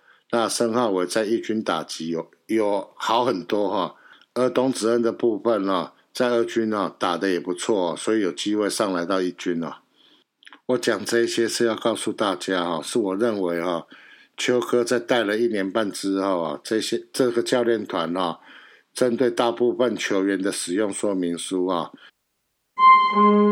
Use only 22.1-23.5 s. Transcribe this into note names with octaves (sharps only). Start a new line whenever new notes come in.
C6
G#3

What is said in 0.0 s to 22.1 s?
那申浩伟在一军打击有有好很多哈，而董子恩的部分呢？在二军啊打的也不错，所以有机会上来到一军啊。我讲这些是要告诉大家哈，是我认为哈，邱哥在带了一年半之后啊，这些这个教练团啊，针对大部分球员的使用说明书啊，